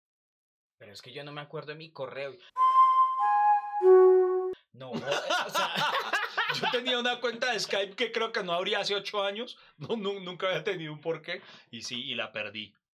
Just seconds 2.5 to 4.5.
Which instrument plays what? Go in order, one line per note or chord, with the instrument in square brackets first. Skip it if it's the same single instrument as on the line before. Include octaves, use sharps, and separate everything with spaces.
[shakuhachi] C6
G#5
F#4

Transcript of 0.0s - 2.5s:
pero es que yo no me acuerdo de mi correo.